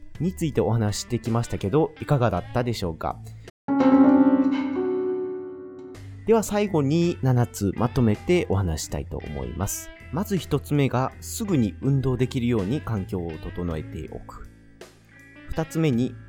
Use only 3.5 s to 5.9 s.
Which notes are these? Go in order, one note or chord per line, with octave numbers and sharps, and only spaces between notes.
C#4
C4
C#4
D4
F#4